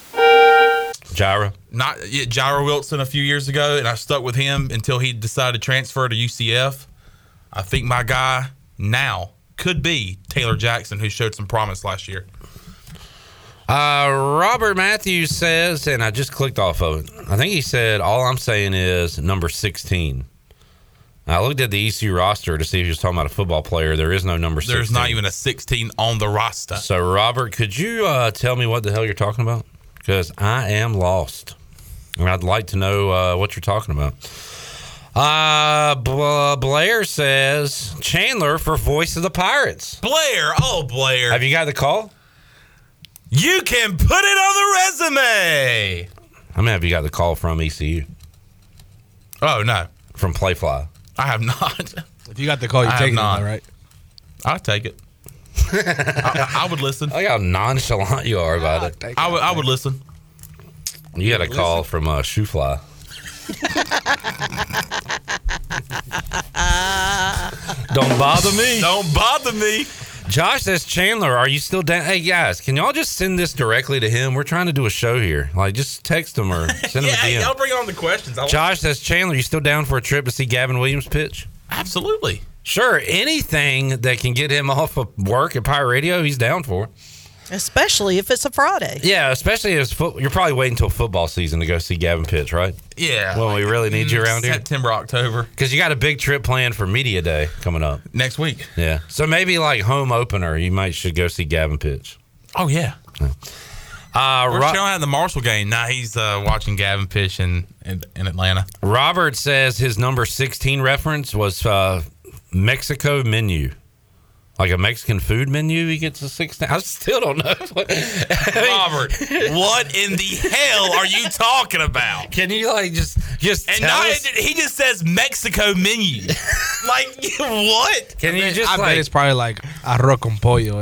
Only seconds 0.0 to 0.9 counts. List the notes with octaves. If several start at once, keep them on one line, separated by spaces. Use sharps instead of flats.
A#4 G5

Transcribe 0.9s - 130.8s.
Jira. not yeah, Jireh Wilson a few years ago, and I stuck with him until he decided to transfer to UCF. I think my guy now could be Taylor Jackson, who showed some promise last year. Uh, Robert Matthews says, and I just clicked off of it. I think he said, all I'm saying is number 16. I looked at the ECU roster to see if he was talking about a football player. There is no number 16. There's not even a 16 on the roster. So, Robert, could you uh, tell me what the hell you're talking about? Because I am lost. And I'd like to know uh, what you're talking about. Uh, Bla- Blair says Chandler for voice of the Pirates. Blair, oh Blair, Have you got the call? you can put it on the resume. I mean, have you got the call from ECU? Oh no, From Playfly. I have not. If you got the call, you're I taking it, not. all right? I'll take it. I, I would listen. Look how nonchalant you are about it. I would. I would listen. You got a call from uh, Shoefly. Don't bother me. Don't bother me. Josh says, Chandler, are you still down? Hey, guys, can y'all just send this directly to him? We're trying to do a show here. Like, just text him or send him yeah, a DM. y'all bring on the questions. I Josh says, Chandler, you still down for a trip to see Gavin Williams pitch? Absolutely. Sure. Anything that can get him off of work at Pirate Radio, he's down for. Especially if it's a Friday. Yeah, especially as foot, you're probably waiting until football season to go see Gavin pitch, right? Yeah. When we really need you around here. September, October. Because you got a big trip planned for Media Day coming up. Next week. Yeah. So maybe like home opener, you might should go see Gavin pitch. Oh yeah. Uh, We're Ro- showing at the Marshall game. Now he's uh, watching Gavin Fish in, in in Atlanta. Robert says his number 16 reference was uh, Mexico menu. Like a Mexican food menu, he gets a 16. I still don't know. Robert, what in the hell are you talking about? Can you like just just And tell not, us? he just says Mexico menu. like what? Can you just I bet it's probably like arroz con pollo.